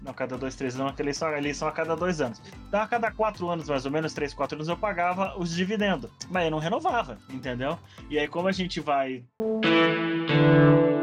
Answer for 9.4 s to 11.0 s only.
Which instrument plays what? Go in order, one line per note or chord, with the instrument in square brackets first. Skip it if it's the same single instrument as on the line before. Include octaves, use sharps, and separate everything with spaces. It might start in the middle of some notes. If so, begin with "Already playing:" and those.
Already playing: [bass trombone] A3
[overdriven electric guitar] E3
[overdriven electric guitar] D3 [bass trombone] E3